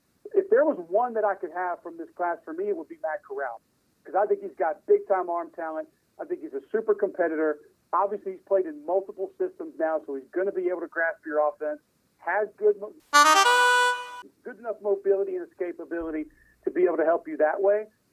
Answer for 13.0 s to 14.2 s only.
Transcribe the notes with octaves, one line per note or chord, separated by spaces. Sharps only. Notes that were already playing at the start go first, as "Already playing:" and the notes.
D4
D#4
G4
B4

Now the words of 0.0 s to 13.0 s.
if there was one that I could have from this class for me, it would be Matt Corral because I think he's got big time arm talent. I think he's a super competitor. Obviously, he's played in multiple systems now, so he's going to be able to grasp your offense. Has good